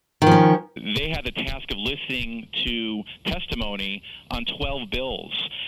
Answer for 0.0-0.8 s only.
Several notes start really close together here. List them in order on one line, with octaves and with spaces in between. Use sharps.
D#3 F3 C#4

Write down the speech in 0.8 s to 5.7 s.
they had the task of listening to testimony on 12 bills.